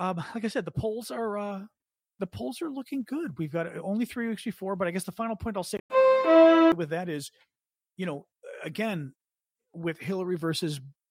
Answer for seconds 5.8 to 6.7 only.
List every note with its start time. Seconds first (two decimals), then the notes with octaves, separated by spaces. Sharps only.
5.92 C5
6.28 E4